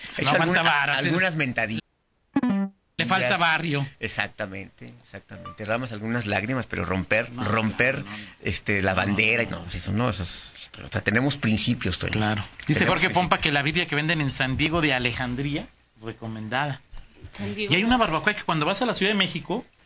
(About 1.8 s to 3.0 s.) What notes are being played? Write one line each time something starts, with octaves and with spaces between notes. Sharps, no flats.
C#4
B3
G3